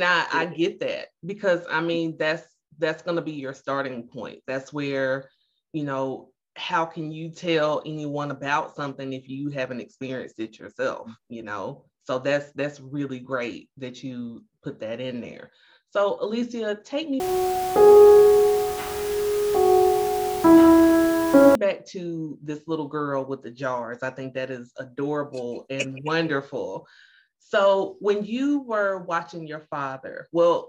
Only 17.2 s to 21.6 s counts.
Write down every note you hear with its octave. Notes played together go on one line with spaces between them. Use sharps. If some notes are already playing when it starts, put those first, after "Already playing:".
Already playing: F#4
G#4
F#4
E4
C#4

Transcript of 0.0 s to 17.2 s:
I I get that because I mean that's that's going to be your starting point. That's where you know how can you tell anyone about something if you haven't experienced it yourself you know? So that's that's really great that you put that in there. So alicia take me